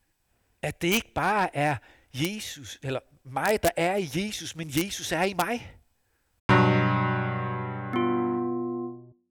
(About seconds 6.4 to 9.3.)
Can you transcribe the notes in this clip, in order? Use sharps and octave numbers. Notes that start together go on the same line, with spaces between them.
G2 B2 F#3
B3 F4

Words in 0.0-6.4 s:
at det ikke bare er Jesus, eller mig, der er i Jesus, men Jesus er i mig.